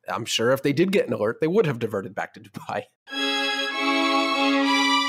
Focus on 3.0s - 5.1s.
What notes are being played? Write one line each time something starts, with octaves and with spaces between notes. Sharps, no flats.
C#4 G#4 E6 G#6
C#4 E4 G#4 C#6 E6
C#4 G#4
B5 D6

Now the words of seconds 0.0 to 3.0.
I'm sure if they did get an alert, they would have diverted back to Dubai.